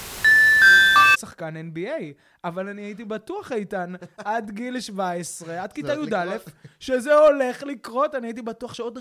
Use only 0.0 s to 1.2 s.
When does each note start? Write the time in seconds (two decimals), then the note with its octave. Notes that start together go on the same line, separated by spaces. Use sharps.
0.24 A6
0.62 G6
0.96 D6